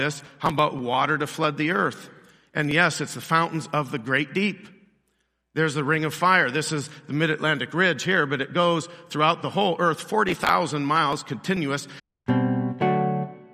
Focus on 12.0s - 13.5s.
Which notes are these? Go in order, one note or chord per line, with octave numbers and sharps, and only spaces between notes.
B2 G3 C4
D3 F#3 A3 D4 F#4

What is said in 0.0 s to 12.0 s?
this. How about water to flood the earth? And yes, it's the fountains of the great deep. There's the ring of fire. This is the mid-Atlantic ridge here, but it goes throughout the whole earth, 40,000 miles continuous.